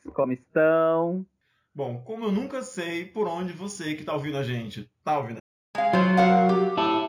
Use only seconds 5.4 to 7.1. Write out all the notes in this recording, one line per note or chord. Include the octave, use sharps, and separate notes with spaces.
G#3 F5
F#3 F4 C5
A#4 F5 F#5
G4
E4 A5